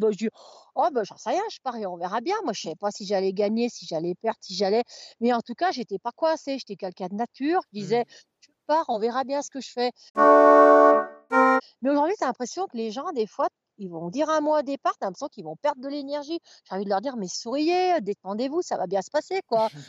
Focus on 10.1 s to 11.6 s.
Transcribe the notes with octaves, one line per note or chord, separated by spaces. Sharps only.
A3 D4 F#4
C4 A#4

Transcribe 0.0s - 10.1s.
Bah, Je dis, oh, ben, j'en sais rien, je parie, on verra bien. Moi, je savais pas si j'allais gagner, si j'allais perdre, si j'allais. Mais en tout cas, j'étais pas coincée. J'étais quelqu'un de nature. Je disais, mmh. je pars, on verra bien ce que je fais.